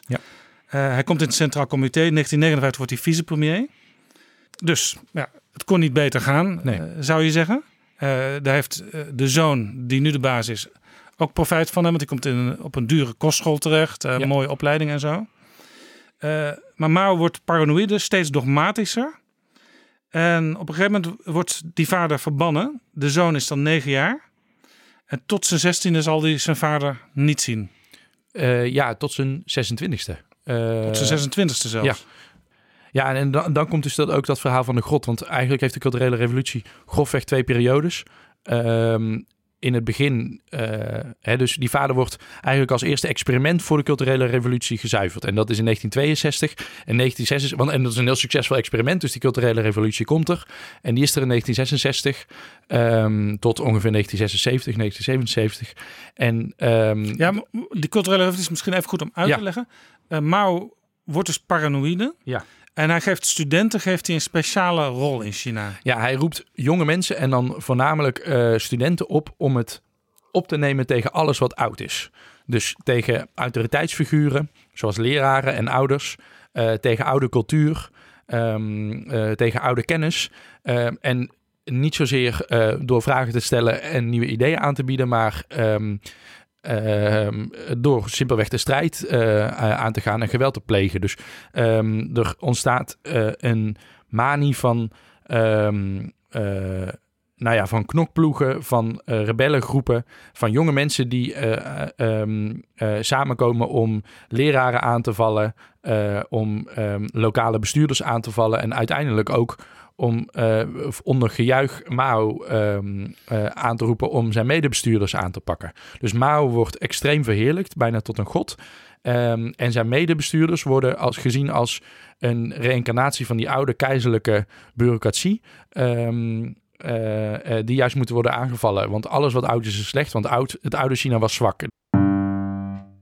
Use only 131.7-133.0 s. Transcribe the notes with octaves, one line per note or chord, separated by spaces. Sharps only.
G2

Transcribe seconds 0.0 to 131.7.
Ja. Uh, hij komt in het Centraal Comité. In 1959 wordt hij vicepremier. Dus ja, het kon niet beter gaan, nee. uh, zou je zeggen. daar heeft de zoon, die nu de baas is, ook profijt van hem. Want hij komt in, op een dure kostschool terecht. Ja. Mooie opleiding en zo. Maar Mao wordt paranoïde, steeds dogmatischer. En op een gegeven moment wordt die vader verbannen. De zoon is dan negen jaar. En tot zijn zestiende zal hij zijn vader niet zien. Uh, ja, tot zijn 26e. Uh, tot zijn 26e zelfs. Ja. Ja, en dan, dan komt dus dat ook dat verhaal van de grot. Want eigenlijk heeft de culturele revolutie grofweg twee periodes. Um, in het begin, uh, hè, dus die vader wordt eigenlijk als eerste experiment voor de culturele revolutie gezuiverd. En dat is in 1962 en 1966, want, en dat is een heel succesvol experiment, dus die culturele revolutie komt er. En die is er in 1966 um, tot ongeveer 1976, 1977. En, um, ja, maar die culturele revolutie is misschien even goed om uit ja. te leggen. Uh, Mao wordt dus paranoïde. Ja. En hij geeft studenten geeft hij een speciale rol in China. Ja, hij roept jonge mensen en dan voornamelijk uh, studenten op om het op te nemen tegen alles wat oud is. Dus tegen autoriteitsfiguren, zoals leraren en ouders, uh, tegen oude cultuur, um, uh, tegen oude kennis. en niet zozeer door vragen te stellen en nieuwe ideeën aan te bieden, maar um, uh, door simpelweg de strijd uh, aan te gaan en geweld te plegen. Dus um, er ontstaat uh, een manie van, um, nou ja, van knokploegen, van rebellengroepen, van jonge mensen die samenkomen om leraren aan te vallen, om lokale bestuurders aan te vallen en uiteindelijk ook om uh, onder gejuich Mao um, uh, aan te roepen om zijn medebestuurders aan te pakken. Dus Mao wordt extreem verheerlijkt, bijna tot een god. Um, en zijn medebestuurders worden als, gezien als een reïncarnatie van die oude keizerlijke bureaucratie. Uh, die juist moeten worden aangevallen. Want alles wat oud is, is slecht. Want oud, het oude China was zwak.